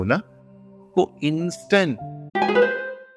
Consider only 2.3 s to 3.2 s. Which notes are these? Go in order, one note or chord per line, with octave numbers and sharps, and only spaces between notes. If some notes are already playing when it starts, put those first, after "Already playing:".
G4
G#5
G#4
B4
C5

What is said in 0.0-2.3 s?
ना को इंस्टेंट